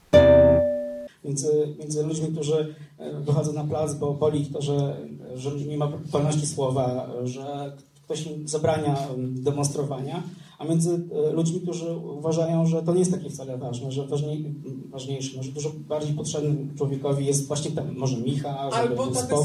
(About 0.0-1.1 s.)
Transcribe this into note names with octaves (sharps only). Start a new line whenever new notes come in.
E2 C3 E3 D5